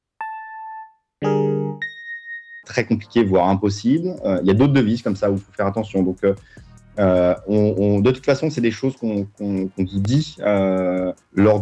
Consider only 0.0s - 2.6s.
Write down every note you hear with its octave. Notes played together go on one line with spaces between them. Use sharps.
A5
D3 G3 G#4 A#4
A#6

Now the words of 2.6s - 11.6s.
très compliqué, voire impossible. Euh, il y a d'autres devises comme ça où il faut faire attention. Donc, euh, de toute façon, c'est des choses qu'on qu qu vous dit lors